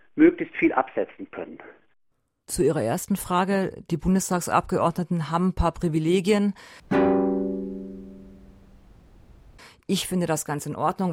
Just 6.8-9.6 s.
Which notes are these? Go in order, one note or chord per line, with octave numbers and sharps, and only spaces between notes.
G3 C#4 F#4 G4 B4 D5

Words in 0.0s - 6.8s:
möglichst viel absetzen können. Zu Ihrer ersten Frage. Die Bundestagsabgeordneten haben ein paar Privilegien.